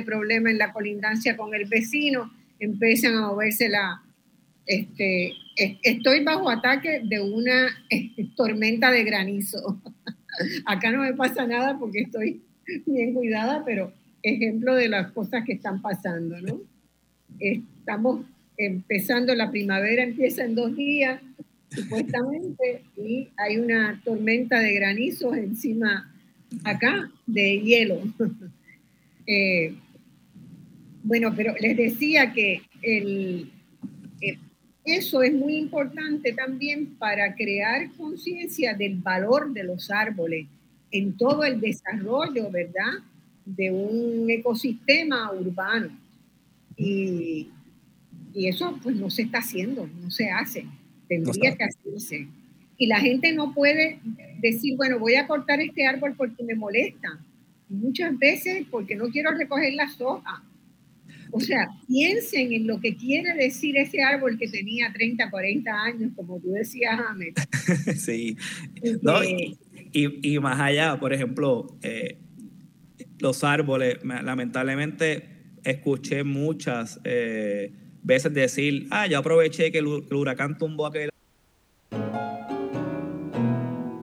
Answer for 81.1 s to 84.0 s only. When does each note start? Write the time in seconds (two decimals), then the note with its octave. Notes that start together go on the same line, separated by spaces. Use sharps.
81.92 A2 D#3 G#3 B3 C#4
82.14 F5 G#5
82.48 E2 C#4 G4
82.73 E2 D#3 F#3 D4
83.32 E2 G#2 B2 E3 A#3 B3